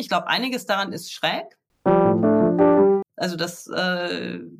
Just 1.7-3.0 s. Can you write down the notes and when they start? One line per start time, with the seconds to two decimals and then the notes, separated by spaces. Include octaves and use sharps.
1.86 F3 G3
2.04 A2
2.23 A3 D4
2.41 F3
2.58 D4 G4
2.77 G3